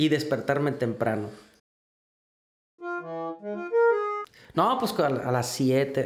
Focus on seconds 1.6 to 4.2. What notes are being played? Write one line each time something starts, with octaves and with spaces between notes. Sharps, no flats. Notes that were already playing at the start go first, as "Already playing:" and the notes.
F4
E3
G#3
F4
A#4
G#4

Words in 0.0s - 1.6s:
Y despertarme temprano.